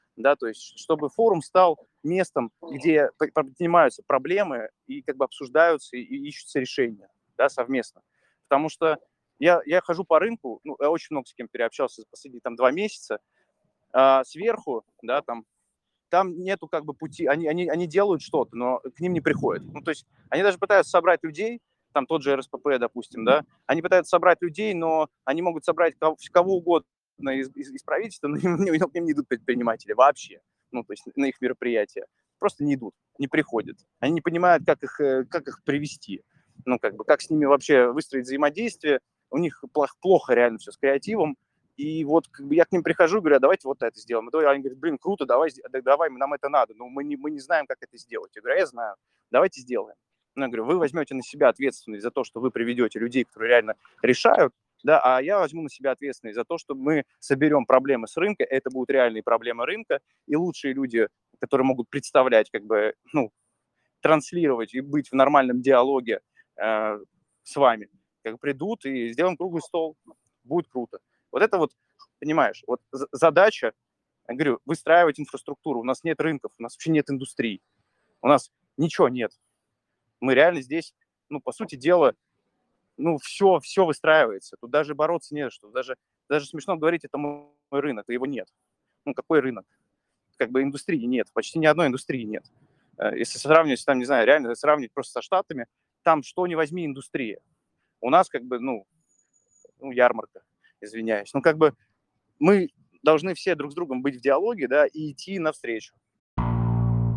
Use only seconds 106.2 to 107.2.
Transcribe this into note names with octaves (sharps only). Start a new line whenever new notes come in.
A#1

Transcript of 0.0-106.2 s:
да, то есть чтобы форум стал местом, где поднимаются проблемы и как бы обсуждаются и ищутся решения, да, совместно. Потому что я, я хожу по рынку, ну, я очень много с кем переобщался за последние там два месяца, а сверху, да, там, там нету как бы пути, они, они, они делают что-то, но к ним не приходят. Ну, то есть они даже пытаются собрать людей, там тот же РСПП, допустим, да, они пытаются собрать людей, но они могут собрать кого, кого угодно из, из, из правительства, но к ним не идут предприниматели вообще, ну, то есть на их мероприятия. Просто не идут, не приходят. Они не понимают, как их, э, как их привести, ну, как бы, как с ними вообще выстроить взаимодействие, у них плохо, плохо реально все с креативом, и вот как бы я к ним прихожу, говорю, а давайте вот это сделаем. И они говорят, блин, круто, давай, давай, нам это надо. Но мы не, мы не знаем, как это сделать. Я говорю, «А я знаю, давайте сделаем. Ну, я говорю, вы возьмете на себя ответственность за то, что вы приведете людей, которые реально решают, да, а я возьму на себя ответственность за то, что мы соберем проблемы с рынка, это будут реальные проблемы рынка, и лучшие люди, которые могут представлять, как бы, ну, транслировать и быть в нормальном диалоге э, с вами. Как придут и сделаем круглый стол, будет круто. Вот это вот, понимаешь, вот задача, я говорю, выстраивать инфраструктуру. У нас нет рынков, у нас вообще нет индустрии, у нас ничего нет. Мы реально здесь, ну, по сути дела, ну, все, все выстраивается. Тут даже бороться не за что. Даже, даже смешно говорить, это мой рынок, а его нет. Ну, какой рынок? Как бы индустрии нет, почти ни одной индустрии нет. Э, если сравнивать, там, не знаю, реально сравнивать просто со Штатами, там что не возьми индустрия. У нас как бы, ну, ну ярмарка, извиняюсь. Ну, как бы мы должны все друг с другом быть в диалоге, да, и идти навстречу.